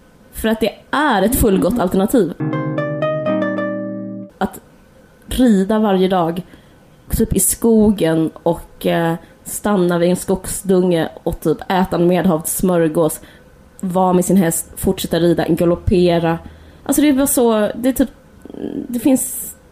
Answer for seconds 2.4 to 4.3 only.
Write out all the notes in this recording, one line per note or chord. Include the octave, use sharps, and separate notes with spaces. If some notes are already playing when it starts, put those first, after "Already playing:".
Already playing: D2 C3 D#3
C5
D5
D#5
A#2 G3 C4 D#4 D#5
D5
D5